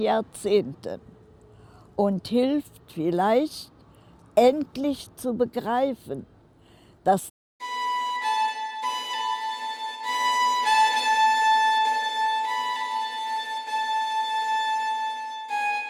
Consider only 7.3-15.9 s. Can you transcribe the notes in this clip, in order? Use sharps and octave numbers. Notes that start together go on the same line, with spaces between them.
B5
A5
B5
A5
B5
A5
A5
A5
B5
A5
A5
G#5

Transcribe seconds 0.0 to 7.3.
Jahrzehnten und hilft vielleicht endlich zu begreifen, dass